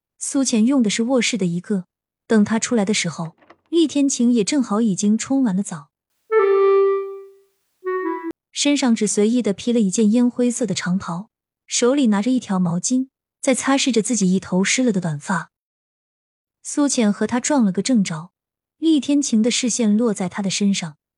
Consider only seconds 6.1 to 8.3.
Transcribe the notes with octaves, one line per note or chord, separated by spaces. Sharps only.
A4
G4
F#4
E4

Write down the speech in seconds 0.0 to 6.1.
苏浅用的是卧室的一个，等他出来的时候，厉天晴也正好已经冲完了澡，